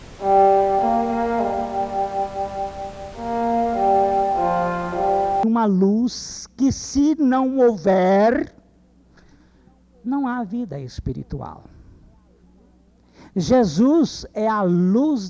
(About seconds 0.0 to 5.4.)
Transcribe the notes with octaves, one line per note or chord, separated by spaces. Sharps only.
G3
A#3
A#3
G3
A#3
G3
F3
G3